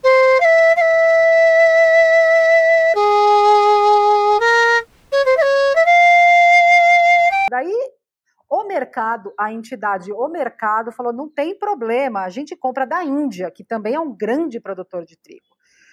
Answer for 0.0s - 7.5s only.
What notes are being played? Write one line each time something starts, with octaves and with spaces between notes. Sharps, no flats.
C5
F5
E5
F5
E5
G#4
A#4
C#5
C5
E5
C#5
E5
F5
G5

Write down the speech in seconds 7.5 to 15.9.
Daí o mercado, a entidade, o mercado falou: não tem problema, a gente compra da Índia, que também é um grande produtor de trigo.